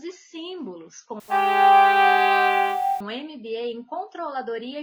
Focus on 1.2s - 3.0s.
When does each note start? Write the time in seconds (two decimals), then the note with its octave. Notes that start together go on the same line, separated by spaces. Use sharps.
1.31 G#3 G4 F#5 G5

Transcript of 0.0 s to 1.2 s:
e símbolos, com